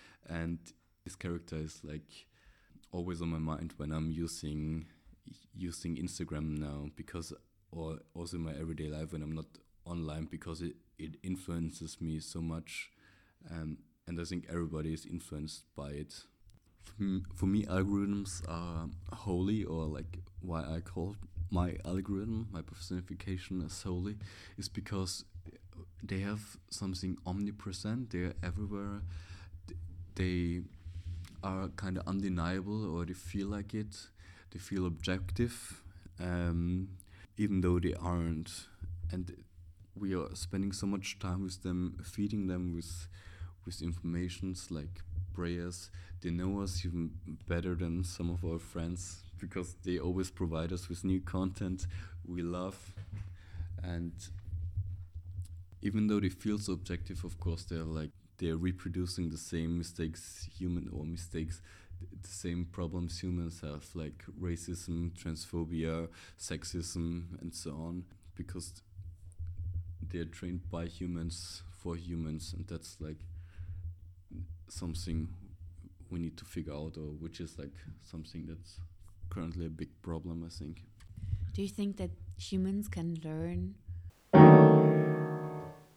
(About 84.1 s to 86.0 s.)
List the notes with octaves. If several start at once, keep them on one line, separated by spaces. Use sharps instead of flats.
D3 D#3 F#3 A3 C#4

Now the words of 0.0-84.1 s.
And this character is like always on my mind when i'm using using instagram now because or also in my everyday life when i'm not online because it, it influences me so much um, and i think everybody is influenced by it. For me, algorithms are holy or like why i call my algorithm my personification as holy is because they have something omnipresent they're everywhere they are kind of undeniable or they feel like it they feel objective um, even though they aren't and we are spending so much time with them, feeding them with with informations like prayers. They know us even better than some of our friends because they always provide us with new content we love. And even though they feel so objective, of course, they're like they're reproducing the same mistakes human or mistakes the same problems humans have like racism transphobia sexism and so on because they're trained by humans for humans, and that's like something we need to figure out, or which is like something that's currently a big problem, I think. Do you think that humans can learn